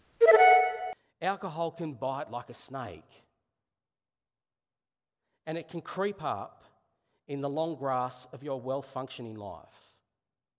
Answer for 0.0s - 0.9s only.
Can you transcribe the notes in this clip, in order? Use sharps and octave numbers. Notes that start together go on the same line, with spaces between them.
A#4
E5
A4
F#5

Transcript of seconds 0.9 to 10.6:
Alcohol can bite like a snake. And it can creep up in the long grass of your well functioning life.